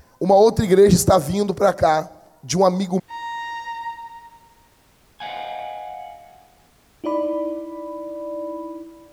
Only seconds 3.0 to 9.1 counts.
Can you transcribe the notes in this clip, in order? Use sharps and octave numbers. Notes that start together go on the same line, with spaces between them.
A#5
D#5 F5 F#5 G#5
D#4 E4 D5 B5